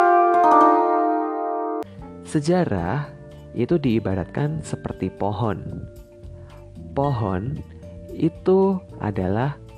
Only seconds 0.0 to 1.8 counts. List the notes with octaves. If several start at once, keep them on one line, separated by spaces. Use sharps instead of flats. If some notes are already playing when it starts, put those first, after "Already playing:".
Already playing: F4 G4 A4
F4
D#4
D4
D#4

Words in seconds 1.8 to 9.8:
Sejarah itu diibaratkan seperti pohon. Pohon itu adalah